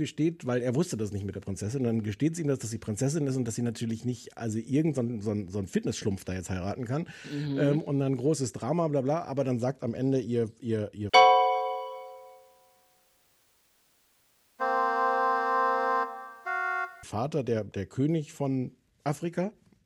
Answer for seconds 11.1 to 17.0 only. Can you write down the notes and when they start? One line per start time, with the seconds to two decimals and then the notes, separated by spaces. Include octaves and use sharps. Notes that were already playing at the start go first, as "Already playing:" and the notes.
11.14 A4 C5 F#5 B5 C#6
14.60 A#3 C4 C5
16.46 F#4 F5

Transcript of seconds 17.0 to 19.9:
Vater, der, der König von Afrika,